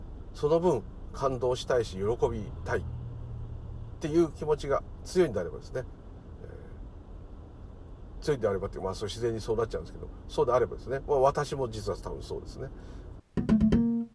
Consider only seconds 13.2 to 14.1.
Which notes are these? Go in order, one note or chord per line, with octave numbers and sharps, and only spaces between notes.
B3
A3
A3
A#3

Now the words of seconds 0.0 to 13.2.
その分感動したいし喜びたい。っていう気持ちが強いんであればですね、えー、強いんであればってまあそう自然にそうなっちゃうんですけどそうであればですね、まあ、私も実は多分そうですね。